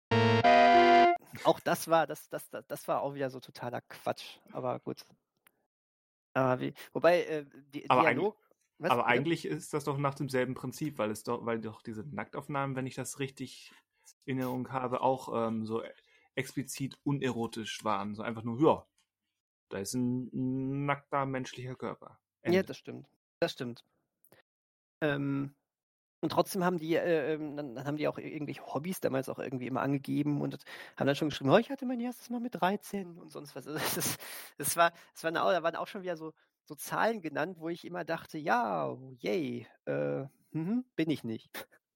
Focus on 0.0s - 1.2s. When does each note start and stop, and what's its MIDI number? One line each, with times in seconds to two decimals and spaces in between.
0.11 0.40 45
0.11 0.40 58
0.44 1.04 59
0.44 1.04 67
0.44 0.66 75
0.44 1.12 77
0.73 1.10 65